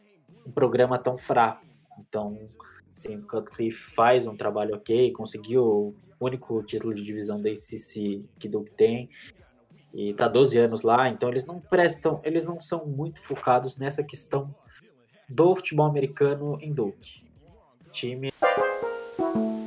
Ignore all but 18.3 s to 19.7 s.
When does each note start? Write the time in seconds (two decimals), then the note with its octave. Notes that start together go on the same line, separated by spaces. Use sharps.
18.42 B4 C5 D5 D#5 F5 G5
18.57 G#4 C5
18.82 A#4
19.19 E4 F#4
19.35 A3